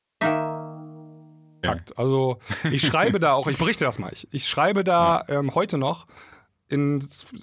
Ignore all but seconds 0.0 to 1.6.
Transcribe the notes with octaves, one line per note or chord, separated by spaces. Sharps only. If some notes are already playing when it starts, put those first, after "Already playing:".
D#3 A#3 D#4 E5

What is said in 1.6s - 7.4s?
verkackt. Also ich schreibe da auch, ich berichte das mal. Ich, ich schreibe da ähm, heute noch ins